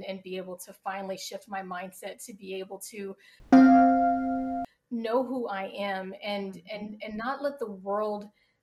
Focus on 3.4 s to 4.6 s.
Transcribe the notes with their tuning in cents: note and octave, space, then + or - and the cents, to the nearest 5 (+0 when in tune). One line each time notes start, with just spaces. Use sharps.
C4 +0 F5 +0